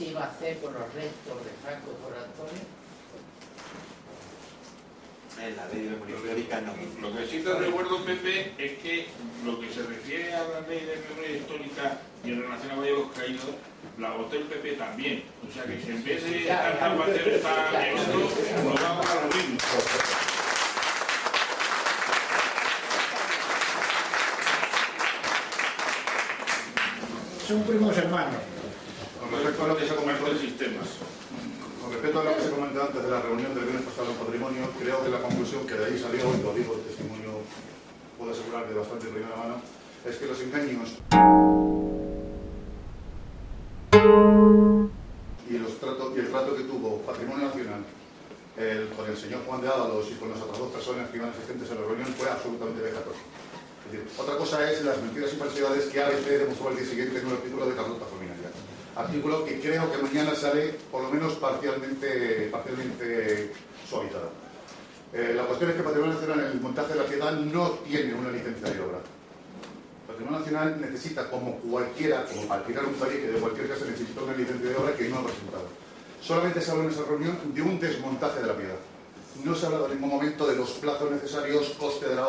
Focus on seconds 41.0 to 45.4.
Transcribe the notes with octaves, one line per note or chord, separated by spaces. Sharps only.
F#3 G#3 A#3 C#4 D#4
G#3 G#4 A4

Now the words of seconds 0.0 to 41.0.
iba a hacer con los restos de Franco Juan Antonio. En la ley de memoria histórica no. Lo que sí te recuerdo, Pepe, es que lo que se refiere a la ley de memoria histórica y en relación a Valle de los Caídos, la votó el PP también. O sea que si en vez de estar ya. Zapatero está en esto, nos vamos a lo mismo. Son primos hermanos. Con respecto a lo que se comentó de sistemas. Respecto a lo que se comentó antes de la reunión del viernes pasado en patrimonio, creo que la conclusión que de ahí salió, y lo digo, el testimonio puedo asegurar de bastante primera mano, es que los engaños